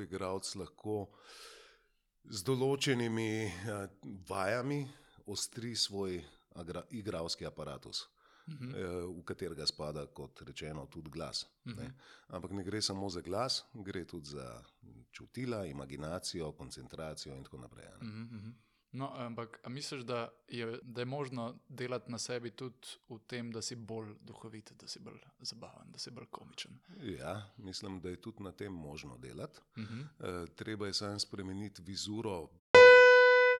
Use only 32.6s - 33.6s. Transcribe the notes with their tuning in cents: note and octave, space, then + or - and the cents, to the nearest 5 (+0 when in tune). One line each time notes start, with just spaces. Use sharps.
B4 +10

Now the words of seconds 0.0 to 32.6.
igralec lahko z določenimi vajami ostri svoj igralski aparatus. Uh -huh. V katerega spada, kot rečeno, tudi glas. Ne? Ampak ne gre samo za glas, gre tudi za čutila, imaginacijo, koncentracijo in tako naprej. Uh -huh. No, ampak misliš, da je, da je možno delati na sebi tudi v tem, da si bolj duhovit, da si bolj zabaven, da si bolj komičen? Ja, mislim, da je tudi na tem možno delati. Uh -huh. e, treba je samo spremeniti vizuro